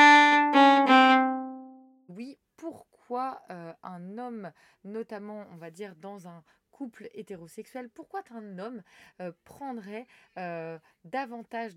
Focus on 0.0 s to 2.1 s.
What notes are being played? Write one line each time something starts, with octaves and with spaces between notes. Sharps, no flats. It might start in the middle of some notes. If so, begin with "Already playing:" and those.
Already playing: D4
C#4
C4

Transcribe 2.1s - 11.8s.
oui, pourquoi un homme, notamment on va dire dans un couple hétérosexuel, pourquoi un homme euh, prendrait euh, davantage